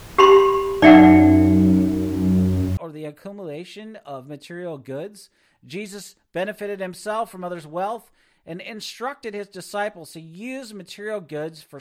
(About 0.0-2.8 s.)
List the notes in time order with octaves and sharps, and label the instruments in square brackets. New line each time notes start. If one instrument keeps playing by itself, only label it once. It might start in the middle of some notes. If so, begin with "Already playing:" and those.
[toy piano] G4 B5 C6
[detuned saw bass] F#2 [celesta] D#4 C#7 [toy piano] D5 E5 F#5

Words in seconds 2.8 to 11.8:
or the accumulation of material goods. Jesus benefited himself from others' wealth and instructed his disciples to use material goods for